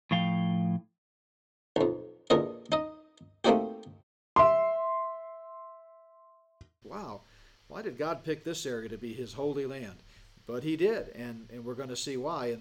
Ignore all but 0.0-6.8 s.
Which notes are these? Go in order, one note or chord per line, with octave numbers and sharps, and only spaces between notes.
A2 F3 F5 G5
B1 F2
A#1 E2 D3 A#4 D#5
D#4 D#5
A3 A#3 C4 D#4 F#4 G4
E5 C6